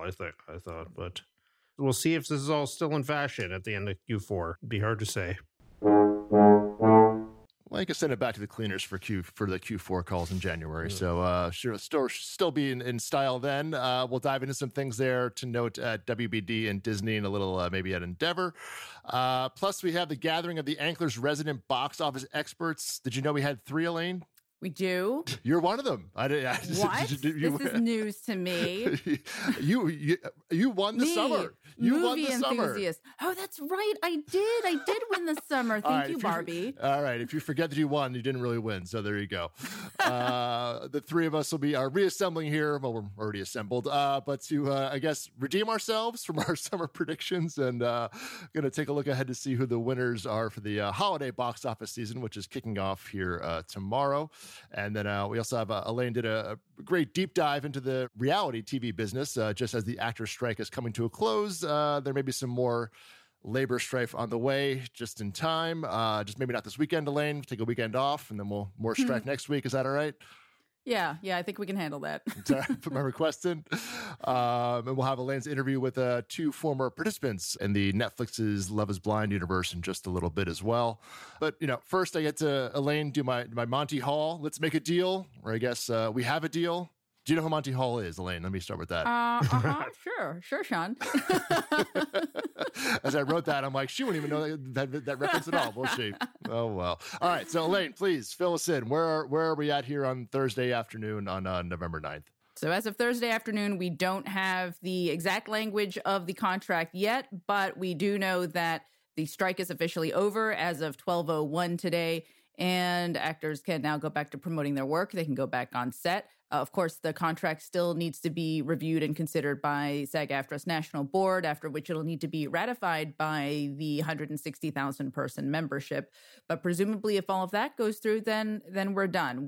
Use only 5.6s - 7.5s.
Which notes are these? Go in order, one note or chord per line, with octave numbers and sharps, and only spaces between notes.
G#2
G#2
A2